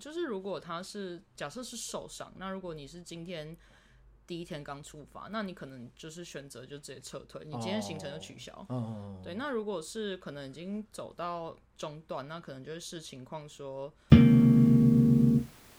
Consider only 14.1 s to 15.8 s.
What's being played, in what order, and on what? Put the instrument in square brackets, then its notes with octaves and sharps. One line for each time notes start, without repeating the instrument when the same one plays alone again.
[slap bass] C#2 C3 D#3 A#3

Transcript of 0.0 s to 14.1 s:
就是如果他是假设是受伤，那如果你是今天第一天刚出发，那你可能就是选择就直接撤退，你今天行程就取消。哦，对，那如果是可能已经走到中段，那可能就是视情况说